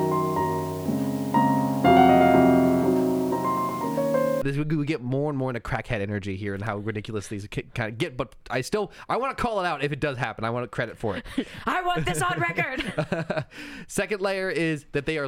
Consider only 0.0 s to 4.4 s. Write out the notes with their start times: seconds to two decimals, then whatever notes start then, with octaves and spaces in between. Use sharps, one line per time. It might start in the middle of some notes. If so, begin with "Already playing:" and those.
Already playing: F#2 D#3 F#3 A#5
0.11 C6
0.36 F#2 D#3 F#3 A#5
0.86 C#3 G#3 C4
1.34 C#3 G#3 C4 A#5
1.84 F2 C3 F#3 F5
1.97 F#5
2.09 D#5
2.21 F5
2.34 F2 C3 F#3
2.83 C3 F#3 C4 D#4
3.31 C3 F#3 C4 D#4 A#5
3.45 C6
3.57 C6
3.69 C6
3.81 D#3 A#3 C#4 A#5
3.97 C#5
4.14 C5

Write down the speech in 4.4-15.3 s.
this we, we get more and more into crackhead energy here and how ridiculous these kind of get. But I still I want to call it out if it does happen. I want credit for it. I want this on record. Second layer is that they are